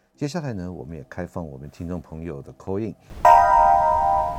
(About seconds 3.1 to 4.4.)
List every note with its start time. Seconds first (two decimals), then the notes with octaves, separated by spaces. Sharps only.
3.25 D#5 F5 G5 A#5 B5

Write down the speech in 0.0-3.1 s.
接下来呢，我们也开放我们听众朋友的 call in。